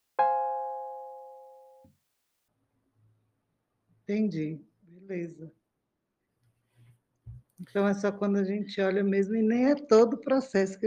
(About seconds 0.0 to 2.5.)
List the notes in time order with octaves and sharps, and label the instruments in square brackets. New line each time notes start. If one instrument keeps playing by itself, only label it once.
[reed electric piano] C5 F5 G#5